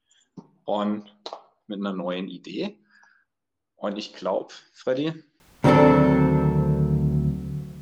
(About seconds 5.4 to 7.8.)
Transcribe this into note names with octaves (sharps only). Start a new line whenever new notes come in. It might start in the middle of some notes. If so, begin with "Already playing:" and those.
D2 D#3 F#3 C4 D4 A4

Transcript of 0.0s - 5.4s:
und mit einer neuen Idee. Und ich glaube, Freddy,